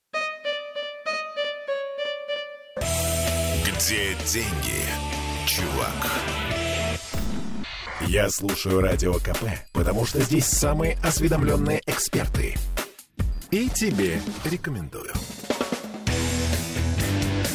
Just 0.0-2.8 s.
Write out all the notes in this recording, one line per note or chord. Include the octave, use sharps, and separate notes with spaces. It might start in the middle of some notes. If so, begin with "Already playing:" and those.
D#5
D5
D5
D#5
D5
C#5
D5
D5